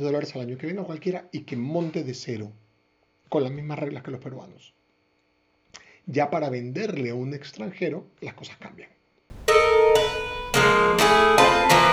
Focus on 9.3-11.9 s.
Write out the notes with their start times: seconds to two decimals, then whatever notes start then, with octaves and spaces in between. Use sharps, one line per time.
9.48 A4 A#4 D#5
9.95 B4
10.54 F3 G#3 A#3
10.99 A3 E4 F4 G#4
11.38 C4 F4 B4 A5
11.70 E3 F3 A#3 B4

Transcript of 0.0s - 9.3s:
de dólares al año, que venga cualquiera y que monte de cero, con las mismas reglas que los peruanos. Ya para venderle a un extranjero, las cosas cambian.